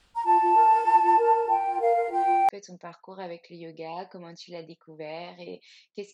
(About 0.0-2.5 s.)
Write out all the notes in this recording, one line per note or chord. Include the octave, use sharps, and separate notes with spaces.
A#5
F4 A5
F4
A#4
A#4
F4
F4
A#4
A#4
F4 G5
F4
A#4 F5
A#4
F4 G5
F4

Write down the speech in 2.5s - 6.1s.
peu ton parcours avec le yoga, comment tu l'as découvert et qu'est-ce